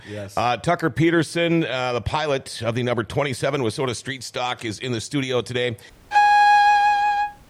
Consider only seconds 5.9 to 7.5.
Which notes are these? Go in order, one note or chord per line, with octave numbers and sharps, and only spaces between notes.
G#5